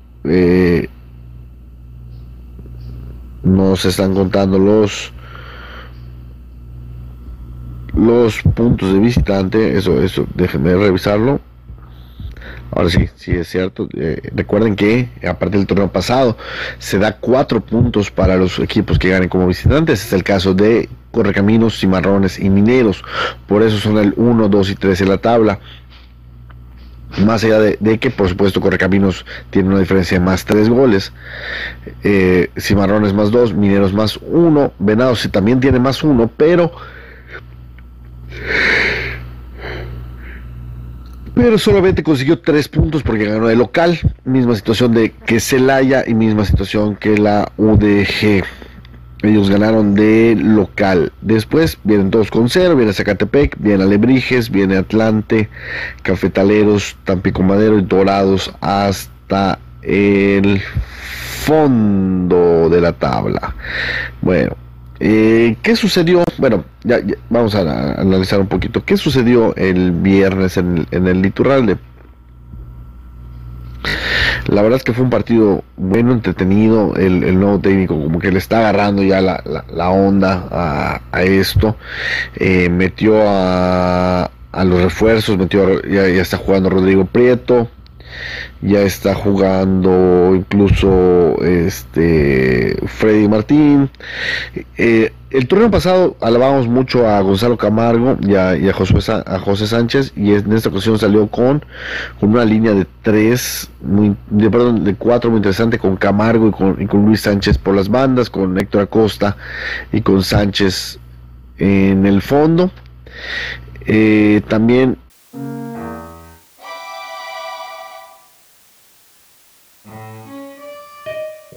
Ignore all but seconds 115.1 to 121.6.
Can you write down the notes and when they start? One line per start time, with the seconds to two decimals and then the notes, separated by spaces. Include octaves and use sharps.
115.34 C#3 A#3
115.75 E2
116.62 E5 F#5 G5 B5 D6
119.84 A2
120.26 C#4
120.59 D5
121.06 D#5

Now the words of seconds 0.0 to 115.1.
eh, no se están contando los los puntos de visitante, eso, eso, déjenme revisarlo. Ahora sí, sí es cierto. Eh, recuerden que aparte del torneo pasado se da cuatro puntos para los equipos que ganen como visitantes. Es el caso de Correcaminos, Cimarrones y Mineros. Por eso son el 1, 2 y 3 en la tabla. Más allá de, que, por supuesto, Correcaminos tiene una diferencia de más 3 goles. Eh, Cimarrones más 2, Mineros más 1. Venados también tiene más 1, pero pero solamente consiguió tres puntos porque ganó de local. Misma situación de que Celaya y misma situación que la UDG. Ellos ganaron de local. Después vienen todos con cero. Viene Zacatepec, viene Alebrijes, viene Atlante, Cafetaleros, Tampico Madero y Dorados hasta el fondo de la tabla. Bueno, eh, ¿Qué sucedió? Bueno, ya, vamos a, analizar un poquito. ¿Qué sucedió el viernes en, el Liturralde? La verdad es que fue un partido bueno, entretenido. El, nuevo técnico como que le está agarrando ya la, onda a, esto. Eh, metió a, los refuerzos, metió ya, ya está jugando Rodrigo Prieto ya está jugando incluso este Freddy Martín. Eh, el torneo pasado alabamos mucho a Gonzalo Camargo y a, José, a José Sánchez y en esta ocasión salió con, con una línea de tres, muy, de, de cuatro muy interesante con Camargo y con, y con Luis Sánchez por las bandas, con Héctor Acosta y con Sánchez en el fondo. Eh, también